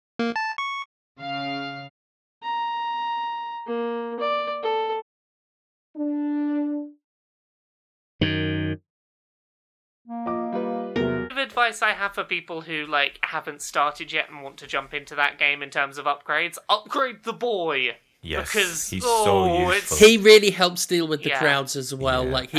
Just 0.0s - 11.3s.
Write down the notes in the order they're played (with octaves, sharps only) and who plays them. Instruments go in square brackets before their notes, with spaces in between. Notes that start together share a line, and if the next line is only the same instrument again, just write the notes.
[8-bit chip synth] A#3
A5
C#6
[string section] C#3 F5
[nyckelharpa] A#5
A#3
D5
A4
[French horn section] D4
[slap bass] F#2 D#3
[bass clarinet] A#3
[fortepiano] F3 [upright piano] D#5 D6
[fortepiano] G3 F4 B4
[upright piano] E2 F#3 [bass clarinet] C3 [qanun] A#4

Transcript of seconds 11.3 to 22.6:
of advice I have for people who like haven't started yet and want to jump into that game in terms of upgrades: upgrade the boy. Yes, because he's oh, so useful. He really helps deal with the Yeah. crowds as well. Yeah. Like he